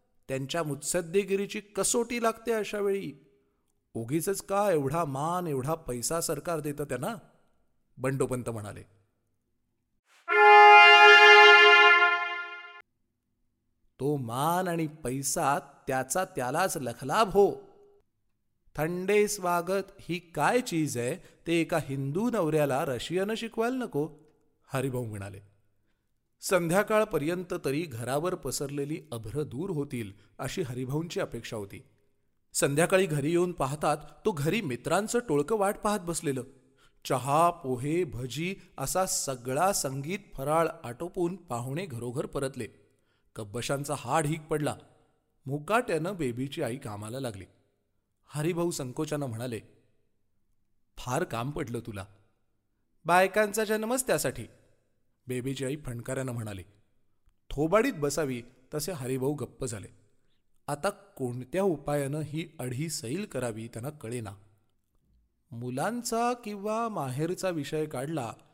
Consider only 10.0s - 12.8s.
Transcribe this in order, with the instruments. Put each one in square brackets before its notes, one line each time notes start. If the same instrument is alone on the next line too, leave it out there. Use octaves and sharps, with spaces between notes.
[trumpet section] F4 [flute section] G#4